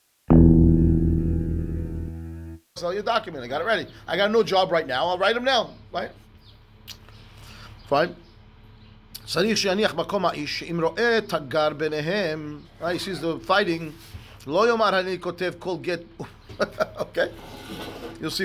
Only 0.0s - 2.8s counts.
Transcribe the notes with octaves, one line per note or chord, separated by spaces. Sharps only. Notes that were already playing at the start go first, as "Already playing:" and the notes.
D#1 E2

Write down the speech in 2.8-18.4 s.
sell you a document. I got it ready. I got no job right now. I'll write him now. Right? Fine. צריך שיניח מקום האיש, שאם רואה תגר ביניהם, he sees the fighting, לא יאמר אני כותב כל גט, okay? You'll see